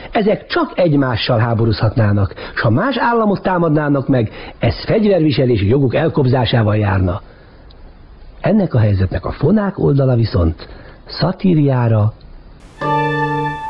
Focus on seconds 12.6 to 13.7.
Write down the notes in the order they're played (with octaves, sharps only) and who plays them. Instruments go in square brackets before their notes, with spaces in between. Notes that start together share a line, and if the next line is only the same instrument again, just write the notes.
[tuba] D3 [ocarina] A#4 [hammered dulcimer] D5 [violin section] A5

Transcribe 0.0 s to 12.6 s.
Ezek csak egymással háborúzhatnának, és ha más államok támadnának meg, ez fegyverviselési joguk elkobzásával járna. Ennek a helyzetnek a fonák oldala viszont szatíriára,